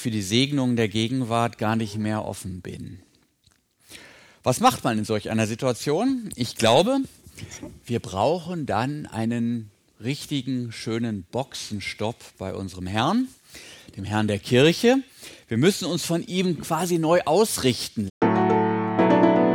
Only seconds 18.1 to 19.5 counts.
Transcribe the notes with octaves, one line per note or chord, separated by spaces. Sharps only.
A2 F#3 A3 A4
F#4
A4
B2 F#3 A3 E4
D4
E4
B3